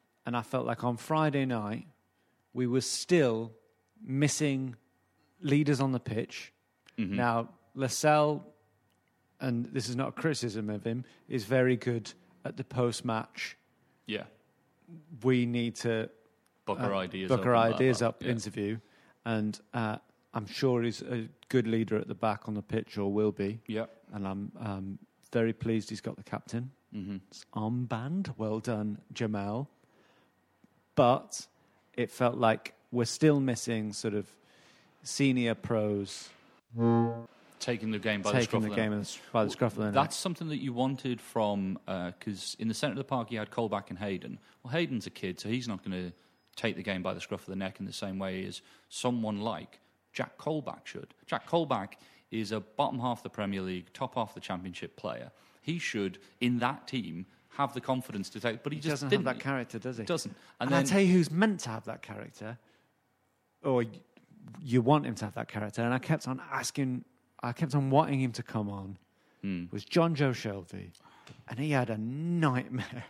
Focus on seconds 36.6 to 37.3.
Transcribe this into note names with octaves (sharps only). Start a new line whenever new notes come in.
A#2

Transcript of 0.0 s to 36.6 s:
And I felt like on Friday night, we were still missing leaders on the pitch. Mm-hmm. Now, Lascelles, and this is not a criticism of him, is very good at the post match. Yeah. We need to Book our uh, ideas. book up our ideas up Yeah. interview, and uh, I'm sure he's a good leader at the back on the pitch, or will be. Yeah. And I'm um, very pleased he's got the captain. Mm-hmm. It's armband. Well done, Jamaal. But it felt like we're still missing sort of senior pros